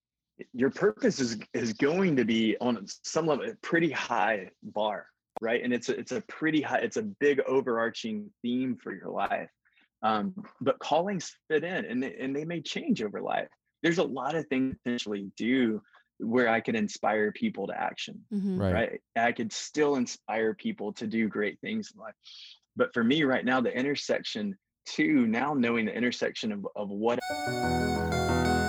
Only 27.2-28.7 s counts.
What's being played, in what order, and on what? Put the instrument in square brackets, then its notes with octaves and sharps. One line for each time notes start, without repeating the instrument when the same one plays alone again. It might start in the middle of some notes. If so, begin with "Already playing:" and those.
Already playing: [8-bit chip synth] F#5
[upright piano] D4
B2
E2
G#3
E2
[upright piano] B2 [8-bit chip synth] F5
[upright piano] E2
[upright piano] G#3 [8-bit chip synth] F#5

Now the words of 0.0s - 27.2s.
Your purpose is is going to be on some level a pretty high bar, right? And it's a, it's a pretty high, it's a big overarching theme for your life. Um, but callings fit in and they, and they may change over life. There's a lot of things potentially do where I could inspire people to action, mm-hmm. right. right? I could still inspire people to do great things in life. But for me right now, the intersection too, now knowing the intersection of, of what